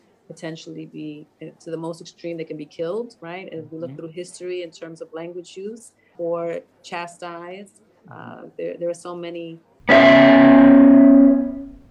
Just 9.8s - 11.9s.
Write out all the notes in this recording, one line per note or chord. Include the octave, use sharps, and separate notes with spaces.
B3 C#4 G4 E5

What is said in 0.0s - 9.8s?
potentially be eh, to the most extreme they can be killed right and if we look mm-hmm. through history in terms of language use or chastised uh, there, there are so many